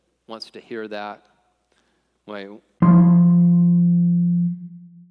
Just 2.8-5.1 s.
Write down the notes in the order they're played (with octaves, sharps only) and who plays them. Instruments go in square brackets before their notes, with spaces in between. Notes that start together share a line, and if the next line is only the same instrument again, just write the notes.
[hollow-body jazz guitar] F3 E4 C6